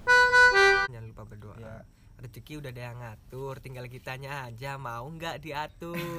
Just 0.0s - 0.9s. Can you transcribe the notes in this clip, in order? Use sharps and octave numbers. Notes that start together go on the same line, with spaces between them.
B4
B4
G4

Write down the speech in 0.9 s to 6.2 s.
jangan lupa berdoa Ya. Rezeki udah ada yang ngatur tinggal kitanya aja mau nggak diatur